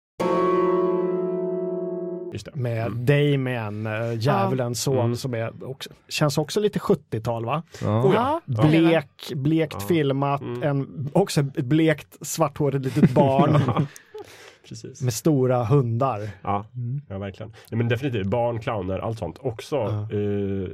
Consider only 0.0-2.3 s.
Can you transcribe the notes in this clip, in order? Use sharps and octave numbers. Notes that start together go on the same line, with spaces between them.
F3 F#3 A3 E4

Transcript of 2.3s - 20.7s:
just det. Med Mm. Damien, äh, djävulens son Mm. som är också, känns också lite 70-tal va? Ja. Oh, Ja. Blek, blekt Ja. filmat, Mm. en, också ett blekt svarthårigt litet barn Precis. med stora hundar. Ja, ja verkligen. Ja, men definitivt barn, clowner, allt sånt. Också Ja. eh,